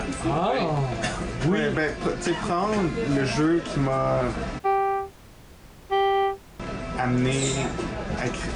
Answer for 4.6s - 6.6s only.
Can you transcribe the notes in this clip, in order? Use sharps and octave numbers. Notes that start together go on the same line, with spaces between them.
G4
G4